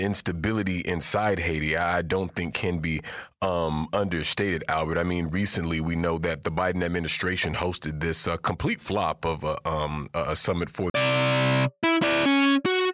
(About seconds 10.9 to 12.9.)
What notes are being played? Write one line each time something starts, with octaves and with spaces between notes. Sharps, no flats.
C3 D5
E4
E4 D5
C#4
F#4